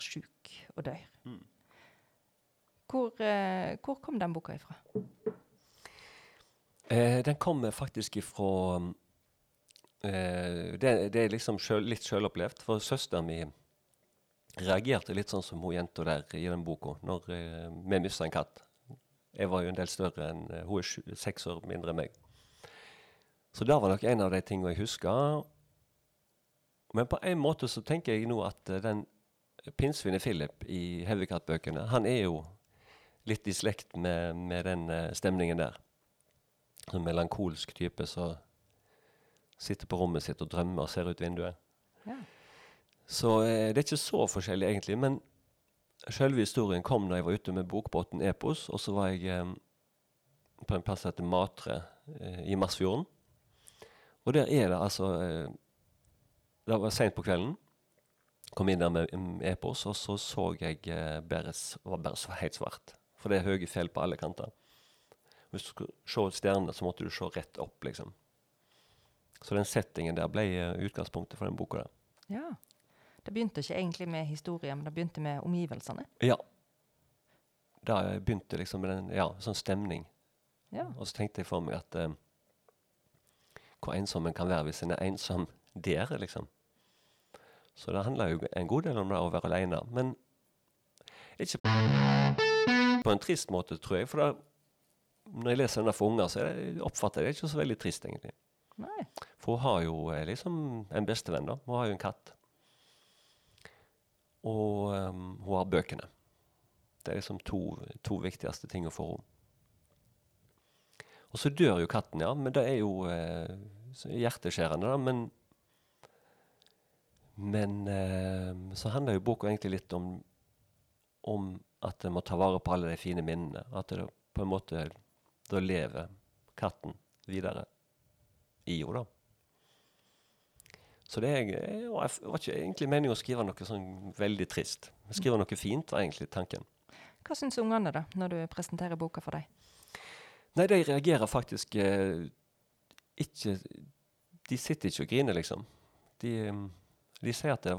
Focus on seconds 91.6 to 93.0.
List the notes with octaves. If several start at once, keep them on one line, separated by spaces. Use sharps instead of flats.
A2
C#2
A4
B3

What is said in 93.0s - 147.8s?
på en trist måte, tror jeg. For da, når jeg leser den der for unger, så er oppfatter jeg det ikke så veldig trist, egentlig. Nei. For hun har jo eh, liksom en bestevenn, da. Hun har jo en katt. Og um, hun har bøkene. Det er liksom to, to viktigste ting for henne. Og så dør jo katten, ja. Men det er jo eh, hjerteskjærende, da. Men Men eh, så handler jo boka egentlig litt om, om at en må ta vare på alle de fine minnene. At det på en måte Da lever katten videre i henne, da. Så det er, jeg var ikke egentlig meningen å skrive noe sånn veldig trist. Skrive noe fint var egentlig tanken. Hva syns ungene, da, når du presenterer boka for dem? Nei, de reagerer faktisk eh, ikke De sitter ikke og griner, liksom. De, eh, de sier at det